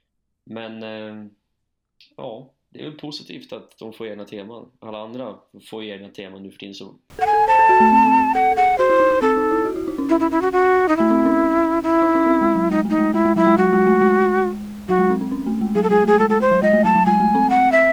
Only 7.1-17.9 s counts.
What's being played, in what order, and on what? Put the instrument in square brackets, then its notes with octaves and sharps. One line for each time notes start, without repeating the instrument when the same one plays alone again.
[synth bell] A4 [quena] F#5
[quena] G#5
[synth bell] A4
[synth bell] C5 [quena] A5
[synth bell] A4
F#4
A3
C4
C4
[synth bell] A4 [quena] F#5
[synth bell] A4
[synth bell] G#4 [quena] F#5
[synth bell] F#4 [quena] C5
[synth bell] E4
D#4
D#4
[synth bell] C4 [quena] A4
[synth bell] D#4
E4
F#4
E4
D#4
C#4
[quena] E4
E4
E4
F#4
F#4
D#4
[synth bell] A3 [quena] E4
[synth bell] C4
C#4
[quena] E4
[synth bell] D#4
C#4
C4
G#3
F#3
[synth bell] G#3 [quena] D#4
[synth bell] A3 [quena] D#4
[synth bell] G#3
[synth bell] G#3 [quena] E4
[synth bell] G#3
[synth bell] F#3 [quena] E4
[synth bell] G#3
[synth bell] F#3 [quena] F#4
[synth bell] G#3
A3
G#3
[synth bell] F#3 [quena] F#4
[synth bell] G#3
C4
C4
C#4
A3
G#3
[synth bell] F#3 [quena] G#4
[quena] A4
[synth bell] G#3 [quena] G#4
[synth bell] A3 [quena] G#4
[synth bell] G#3 [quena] A4
[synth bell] G#3 [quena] A4
[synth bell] G#3 [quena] C5
[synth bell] F#3
[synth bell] G#3 [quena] D#5
[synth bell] A3
[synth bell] F#3 [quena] A5
[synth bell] F#3
[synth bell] G#3 [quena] G#5
[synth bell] A3
C4
[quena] F#5
E5